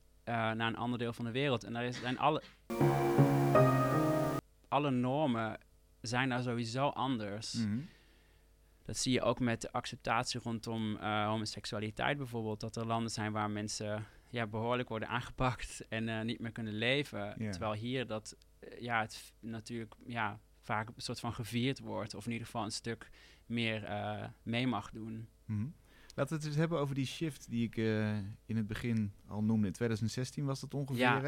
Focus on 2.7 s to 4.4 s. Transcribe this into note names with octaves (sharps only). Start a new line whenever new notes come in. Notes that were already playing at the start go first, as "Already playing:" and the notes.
Already playing: F3 A#3 C#5
C#2
C#3
C3 D#5 D#6
D#3